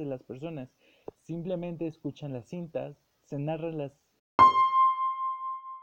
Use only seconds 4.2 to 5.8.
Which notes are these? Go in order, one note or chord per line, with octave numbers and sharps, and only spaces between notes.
C6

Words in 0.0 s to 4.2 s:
las personas, simplemente escuchan las cintas, se narran las